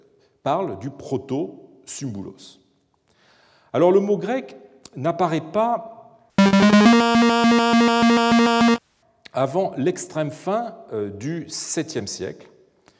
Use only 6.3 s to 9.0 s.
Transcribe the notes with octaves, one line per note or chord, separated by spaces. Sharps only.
G3
G3
G#3
G#3
A#3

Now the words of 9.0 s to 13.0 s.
avant l'extrême fin euh, du 7e siècle euh,